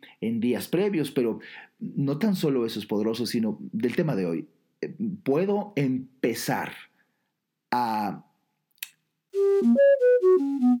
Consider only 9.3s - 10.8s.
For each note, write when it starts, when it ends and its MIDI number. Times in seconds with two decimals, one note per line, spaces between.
9.34 9.59 67
9.63 9.74 58
9.76 9.93 73
9.99 10.16 71
10.21 10.35 66
10.38 10.59 61
10.60 10.72 59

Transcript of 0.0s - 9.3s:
en días previos, pero no tan solo eso es poderoso, sino del tema de hoy. Eh, puedo empezar a,